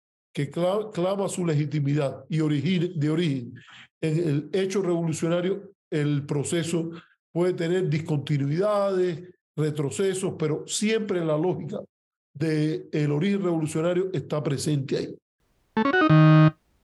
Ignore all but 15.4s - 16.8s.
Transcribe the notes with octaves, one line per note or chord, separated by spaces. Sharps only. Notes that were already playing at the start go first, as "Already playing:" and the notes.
A3
C#4
F#4
D#4
D#3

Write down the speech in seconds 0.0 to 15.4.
que clama, su legitimidad y origen, de origen en el hecho revolucionario, el proceso puede tener discontinuidades, retrocesos, pero siempre la lógica del el origen revolucionario está presente ahí.